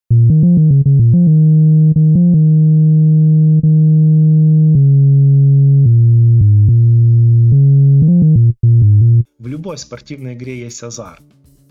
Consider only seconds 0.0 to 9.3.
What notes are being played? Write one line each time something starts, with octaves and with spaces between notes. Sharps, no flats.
A#2
D#3
F3
D#3
C#3
C#3
A#2
F3
D#3
D#3
F3
D#3
D#3
C#3
A#2
G#2
A#2
C#3
D#3
F3
D#3
A#2
A#2
G#2
A#2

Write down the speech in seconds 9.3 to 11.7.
В любой спортивной игре есть азарт.